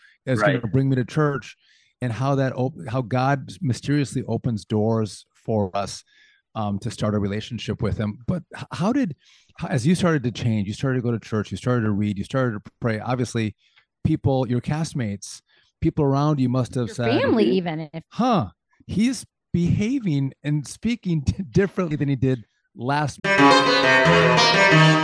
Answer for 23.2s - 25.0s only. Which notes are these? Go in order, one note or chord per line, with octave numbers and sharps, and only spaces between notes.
G3
C#3
C5
B3
C3
E2
B2
A#3
G3
D#3